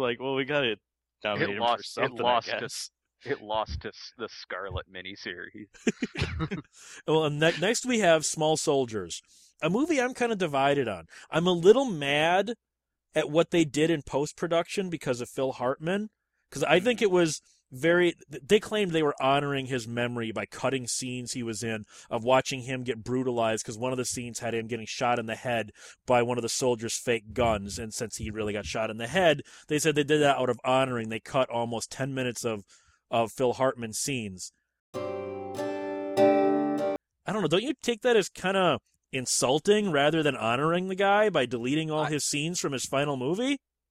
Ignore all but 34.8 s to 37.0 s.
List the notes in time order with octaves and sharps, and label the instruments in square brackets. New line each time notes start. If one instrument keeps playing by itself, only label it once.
[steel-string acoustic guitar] G2 F#3 C4 G4
A2 G3 D4 A4
D3 A3 D4 G4
D#3 G3 D4 G4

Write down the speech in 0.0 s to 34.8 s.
Like, well, we got nominate It lost- it lost to- it lost to the Scarlett miniseries. Well, ne- next we have Small Soldiers, a movie I'm kind of divided on. I'm a little mad at what they did in post production because of Phil Hartman, because I think it was very. They claimed they were honoring his memory by cutting scenes he was in of watching him get brutalized because one of the scenes had him getting shot in the head by one of the soldiers' fake guns, and since he really got shot in the head, they said they did that out of honoring. They cut almost ten minutes of of Phil Hartman scenes.